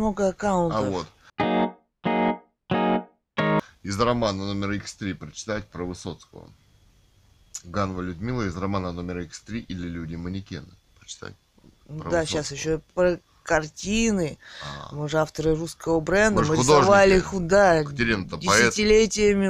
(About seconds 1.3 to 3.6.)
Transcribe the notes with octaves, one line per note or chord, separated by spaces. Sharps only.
F#3 A#3 D#4 G#4
F#3 A#3 D#4 G#4
F#3 A#3 D#4 G#4
D#3 G#3 D#4 A#4 C#5